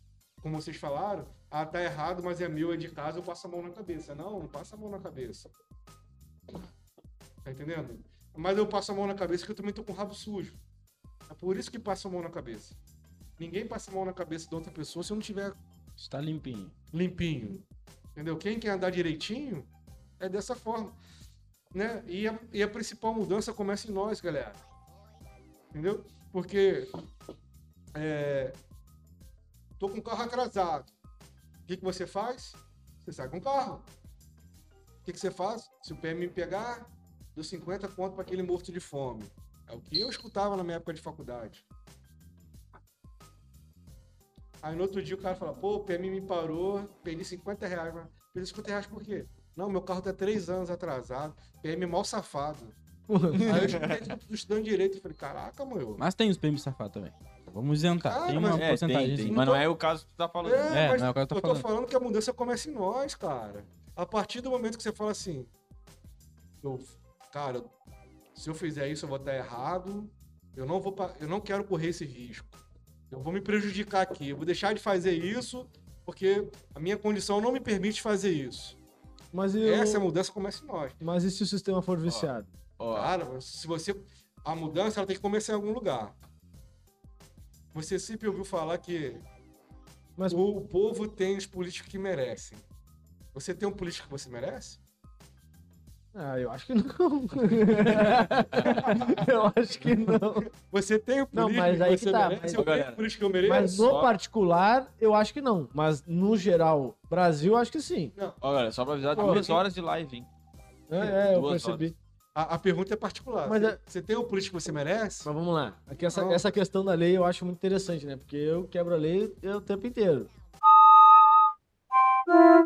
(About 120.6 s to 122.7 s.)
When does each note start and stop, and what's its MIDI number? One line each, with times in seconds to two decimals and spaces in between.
120.63 121.46 81
120.63 121.46 87
121.90 122.20 79
121.90 122.20 84
122.27 122.58 64
122.27 122.58 65
122.27 122.58 89